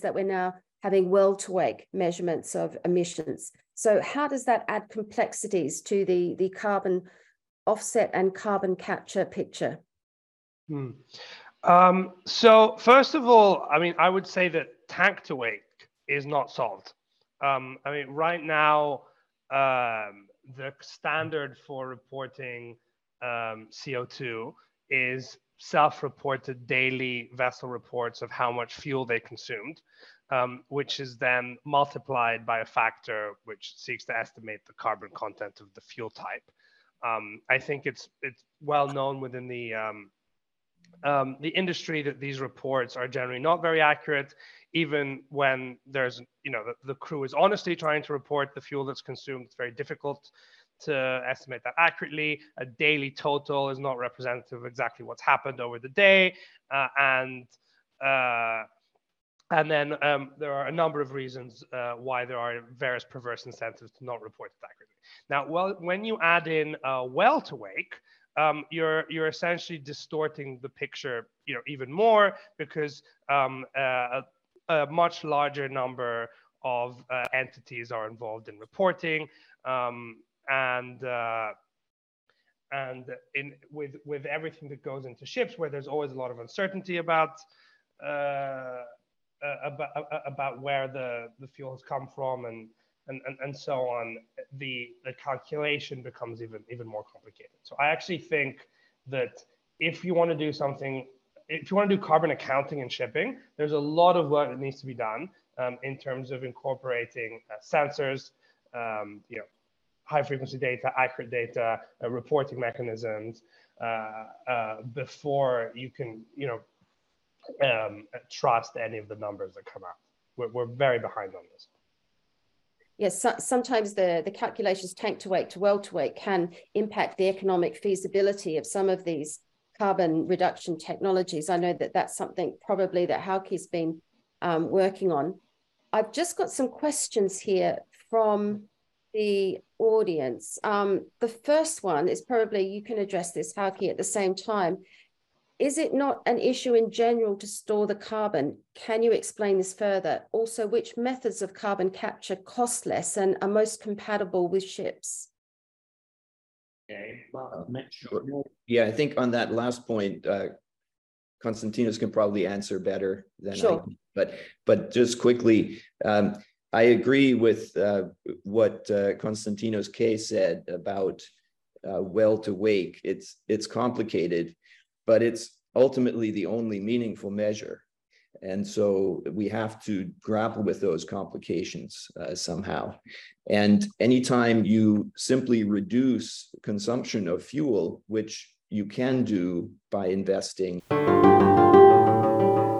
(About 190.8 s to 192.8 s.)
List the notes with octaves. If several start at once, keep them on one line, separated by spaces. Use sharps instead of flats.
D3 A3
G2 F4
G2 G4
G2 G4
D3 F4
G2 G4
A2
A2
A2
G3
A2